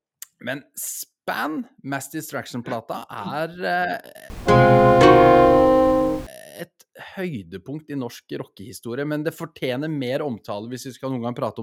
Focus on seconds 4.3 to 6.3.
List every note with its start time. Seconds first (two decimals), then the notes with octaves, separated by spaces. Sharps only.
4.48 C2 B2 G#3 C4 F4
5.01 D#3 F#4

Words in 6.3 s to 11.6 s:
et høydepunkt i norsk rockehistorie, men det fortjener mer omtale hvis vi skal noen gang prate